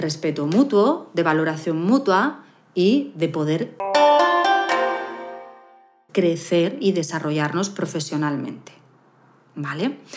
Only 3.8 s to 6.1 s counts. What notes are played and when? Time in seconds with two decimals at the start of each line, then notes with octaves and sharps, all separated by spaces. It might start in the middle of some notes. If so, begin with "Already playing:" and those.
Already playing: G3
3.95 D4
4.19 F4
4.44 G4
4.69 C3 F3 A#3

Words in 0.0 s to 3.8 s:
respeto mutuo, de valoración mutua y de poder